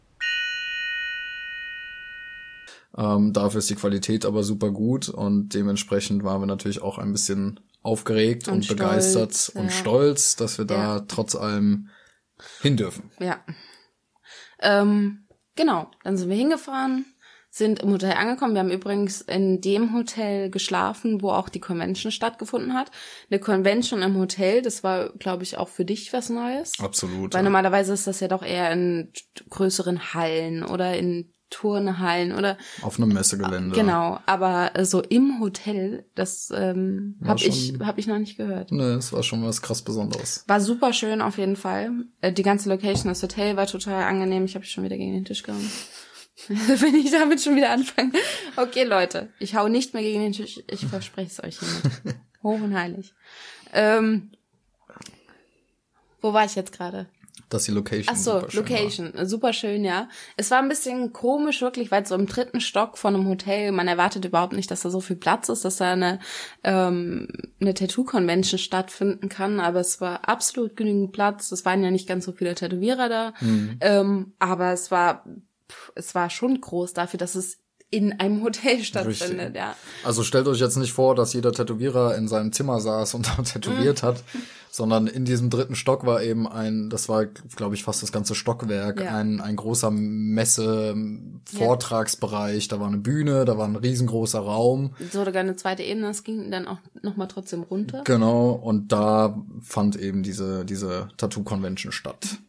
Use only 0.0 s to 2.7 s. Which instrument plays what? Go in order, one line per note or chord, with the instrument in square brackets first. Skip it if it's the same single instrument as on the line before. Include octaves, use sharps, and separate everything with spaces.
[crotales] F#6 A#6 D#7 F7 F#7